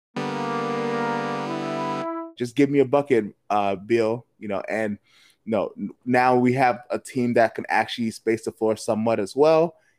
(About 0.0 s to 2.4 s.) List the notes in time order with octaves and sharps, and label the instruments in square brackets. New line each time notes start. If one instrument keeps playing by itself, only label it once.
[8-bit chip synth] D3 G3 B3 [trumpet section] A#3
[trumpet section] E4